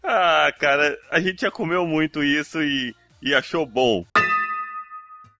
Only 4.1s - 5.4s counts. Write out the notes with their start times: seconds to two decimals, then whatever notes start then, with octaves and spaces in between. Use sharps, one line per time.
4.15 D#6 A6 B6 E7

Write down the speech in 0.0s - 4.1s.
Ah, cara, a gente já comeu muito isso e, e achou bom.